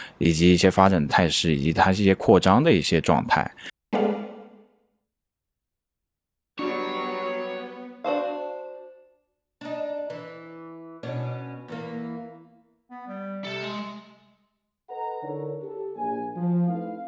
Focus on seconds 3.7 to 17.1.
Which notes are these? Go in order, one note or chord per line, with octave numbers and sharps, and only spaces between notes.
G#3 A3 B3 B4 D5 F5
F#3 G3 B3 D4 C#5
D4 F#4 C5 F5
D4 D#4
E3
B2 C#4 D4
E2 E3 A#3
B3
G3
C3 A4 A5
G#3
A4 B4 D#5 F#5 A#5
D3 D#4 E4 A#4 C#5
G4 A4
A#1 G#5
F3
A3 C4 D#4 E4 B4 F5